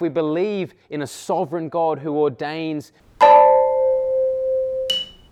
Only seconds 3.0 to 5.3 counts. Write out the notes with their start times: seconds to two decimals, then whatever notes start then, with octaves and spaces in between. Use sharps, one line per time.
3.21 C5 D5 A5 B5
4.90 F#7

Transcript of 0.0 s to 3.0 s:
we believe in a sovereign God who ordains